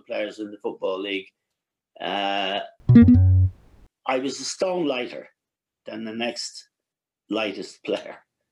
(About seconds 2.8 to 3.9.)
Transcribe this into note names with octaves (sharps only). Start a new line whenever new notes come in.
B2
A#3
F#2
B3
F#2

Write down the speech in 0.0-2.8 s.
players in the Football League, uh,